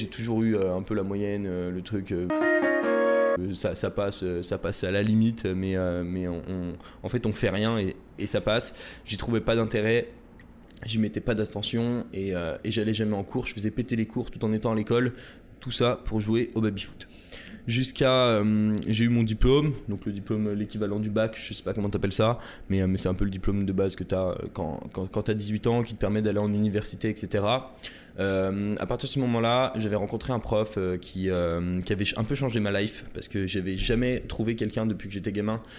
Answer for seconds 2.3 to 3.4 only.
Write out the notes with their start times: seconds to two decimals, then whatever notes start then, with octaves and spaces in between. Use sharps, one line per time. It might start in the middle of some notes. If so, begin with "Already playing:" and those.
Already playing: D#4
2.41 F4 D#5
2.62 C#4 D#5
2.83 A#3 C#5